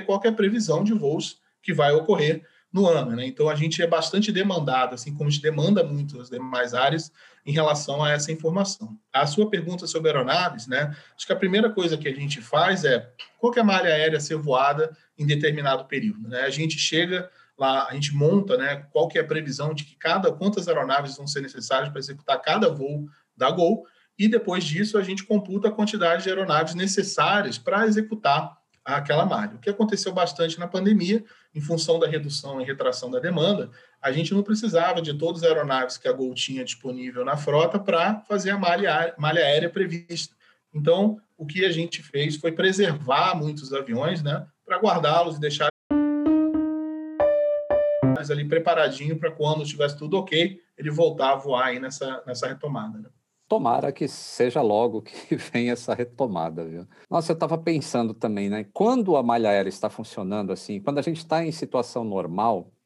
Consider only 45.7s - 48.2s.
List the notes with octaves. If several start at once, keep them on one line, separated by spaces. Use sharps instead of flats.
D4
D#4
D#4
D5
D5
C3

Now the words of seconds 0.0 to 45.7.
qual é a previsão de voos que vai ocorrer no ano, né? Então a gente é bastante demandado, assim como a gente demanda muito as demais áreas em relação a essa informação. A sua pergunta sobre aeronaves, né? Acho que a primeira coisa que a gente faz é qual é a malha aérea a ser voada em determinado período, né? A gente chega lá, a gente monta, né, qual que é a previsão de que cada quantas aeronaves vão ser necessárias para executar cada voo da Gol, e depois disso a gente computa a quantidade de aeronaves necessárias para executar aquela malha. O que aconteceu bastante na pandemia, em função da redução e retração da demanda, a gente não precisava de todas as aeronaves que a Gol tinha disponível na frota para fazer a malha, malha aérea prevista. Então, o que a gente fez foi preservar muitos aviões, né, para guardá-los e deixar